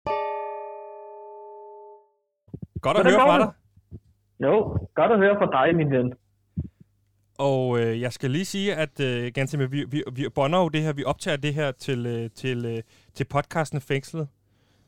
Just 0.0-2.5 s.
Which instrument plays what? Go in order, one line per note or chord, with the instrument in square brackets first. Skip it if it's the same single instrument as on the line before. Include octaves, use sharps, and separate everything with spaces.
[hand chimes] G#4 D#5 A5 [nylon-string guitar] D5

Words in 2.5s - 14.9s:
Godt at Hvordan høre fra dig. Jo, godt at høre fra dig, min ven. Og øh, jeg skal lige sige, at øh, Gantimir, vi, vi, vi bonder jo det her, vi optager det her til, øh, til, øh, til podcasten Fængslet.